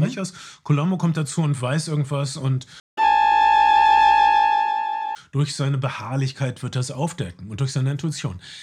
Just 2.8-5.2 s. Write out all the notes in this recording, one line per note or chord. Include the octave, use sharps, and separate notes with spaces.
G#5 A5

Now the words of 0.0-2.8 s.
Verbrechers. Columbo kommt dazu und weiß irgendwas und